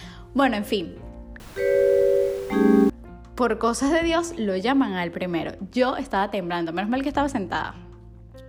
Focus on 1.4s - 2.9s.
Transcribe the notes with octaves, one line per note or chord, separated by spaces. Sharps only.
G4 B4 C#5
G3 A3 C#4 D#4 G4 G#4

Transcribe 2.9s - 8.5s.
por cosas de Dios lo llaman a él primero. Yo estaba temblando, menos mal que estaba sentada.